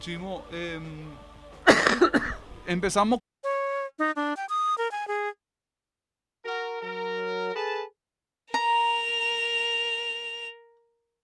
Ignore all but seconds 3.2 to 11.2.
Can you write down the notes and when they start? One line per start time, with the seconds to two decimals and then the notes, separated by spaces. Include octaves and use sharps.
3.44 C#5
3.99 D#4
4.16 D4
4.37 G5
4.49 D#6
4.78 A#4
4.91 G#5
5.08 G#4
6.45 F#4 A#4
6.81 F#3 A#4
7.55 G#4 A4 B4 A5
8.54 A#4 A#5 F7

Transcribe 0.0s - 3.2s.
Chimo, em, empezamos